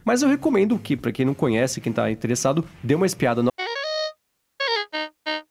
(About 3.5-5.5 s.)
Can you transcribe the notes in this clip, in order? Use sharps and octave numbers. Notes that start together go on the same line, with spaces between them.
F#4
A#4
C#5
D#5
C#5
A#4
G#4
D#4
D#4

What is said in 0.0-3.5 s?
Mas eu recomendo que, para quem não conhece, quem tá interessado, dê uma espiada no